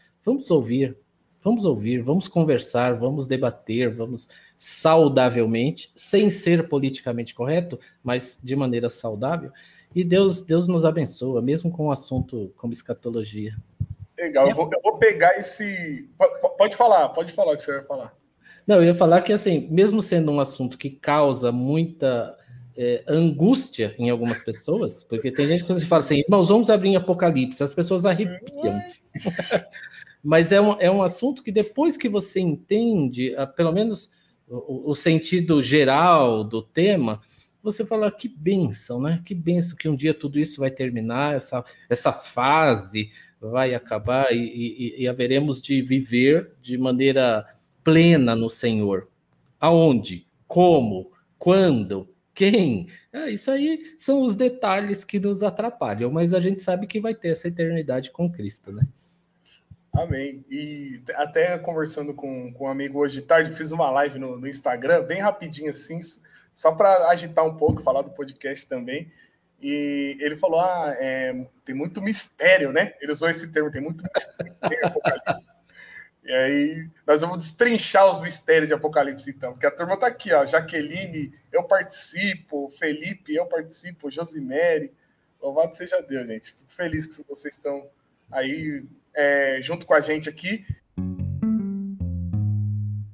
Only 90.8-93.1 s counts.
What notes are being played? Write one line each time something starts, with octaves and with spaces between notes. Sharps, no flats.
F#2
F#1
A3
G3
F2
G#2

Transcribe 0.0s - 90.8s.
Vamos ouvir, vamos ouvir, vamos conversar, vamos debater, vamos saudavelmente, sem ser politicamente correto, mas de maneira saudável. E Deus, Deus nos abençoa, mesmo com um assunto como escatologia. Legal, eu vou, eu vou pegar esse. Pode falar, pode falar o que você vai falar. Não, eu ia falar que, assim, mesmo sendo um assunto que causa muita é, angústia em algumas pessoas, porque tem gente que você fala assim, irmãos, vamos abrir em Apocalipse, as pessoas arrepiam. Mas é um, é um assunto que depois que você entende, pelo menos o, o sentido geral do tema, você fala que benção, né? Que benção que um dia tudo isso vai terminar, essa, essa fase vai acabar e, e, e haveremos de viver de maneira plena no Senhor. Aonde? Como? Quando? Quem? É, isso aí são os detalhes que nos atrapalham, mas a gente sabe que vai ter essa eternidade com Cristo, né? Amém. E até conversando com, com um amigo hoje de tarde, fiz uma live no, no Instagram, bem rapidinho assim, só para agitar um pouco, falar do podcast também. E ele falou: ah, é, tem muito mistério, né? Ele usou esse termo, tem muito mistério Apocalipse. E aí, nós vamos destrinchar os mistérios de Apocalipse, então, porque a turma tá aqui, ó. Jaqueline, eu participo, Felipe, eu participo, Josimere. Louvado seja Deus, gente. Fico feliz que vocês estão aí é, junto com a gente aqui.